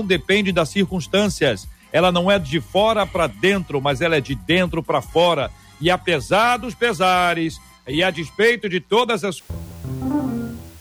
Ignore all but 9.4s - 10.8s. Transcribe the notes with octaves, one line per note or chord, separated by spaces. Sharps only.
E2
E2
C3
E2 C4
D4
C3 C4
A#3
E2
E2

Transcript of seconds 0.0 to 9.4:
depende das circunstâncias. Ela não é de fora para dentro, mas ela é de dentro para fora. E apesar dos pesares e a despeito de todas as